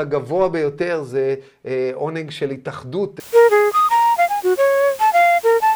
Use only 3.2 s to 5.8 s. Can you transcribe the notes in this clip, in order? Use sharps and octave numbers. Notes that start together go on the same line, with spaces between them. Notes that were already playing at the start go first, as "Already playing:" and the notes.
A#4
G#4
D#6
A#5
F5
G#5
F#4
C#5
A5
F5
A#4
A5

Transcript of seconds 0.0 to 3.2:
הגבוה ביותר זה אה, עונג של התאחדות,